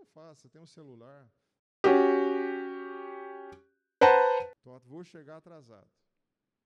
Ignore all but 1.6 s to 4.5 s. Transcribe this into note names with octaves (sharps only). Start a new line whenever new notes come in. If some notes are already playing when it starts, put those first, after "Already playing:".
C#4 F#4 G4
B4 C5 F#5 A5 A#5